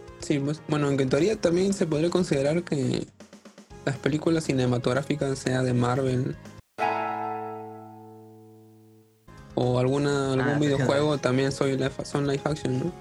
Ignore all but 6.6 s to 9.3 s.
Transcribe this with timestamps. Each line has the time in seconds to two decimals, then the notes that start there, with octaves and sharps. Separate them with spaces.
6.78 A2 A4 E5 F#5 G#5 A#5